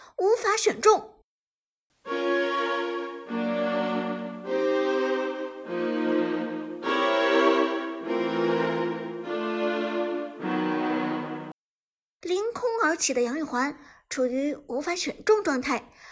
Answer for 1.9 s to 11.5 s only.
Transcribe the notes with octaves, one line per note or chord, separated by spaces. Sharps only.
C#4 F4 A#4 C#5
F#3 A#3 D4
C4 D#4 G4 C5
F3 A#3 D#4
C4 E4 G4 A#4 C#5
E3 A3 C4 F4 A#4
A3 D4 F4
D#3 F#3 B3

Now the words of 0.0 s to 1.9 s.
无法选中。